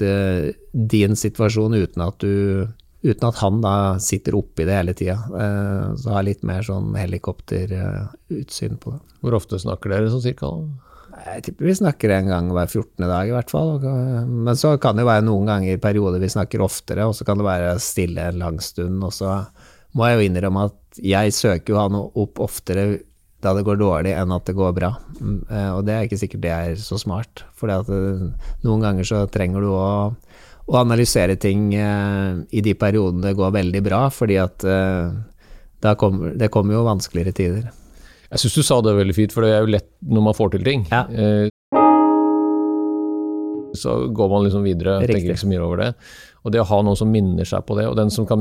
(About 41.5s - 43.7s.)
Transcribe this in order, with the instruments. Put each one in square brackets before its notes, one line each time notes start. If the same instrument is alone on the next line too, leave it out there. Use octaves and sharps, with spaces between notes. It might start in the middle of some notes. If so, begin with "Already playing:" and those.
[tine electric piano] C#4 D#4 G#4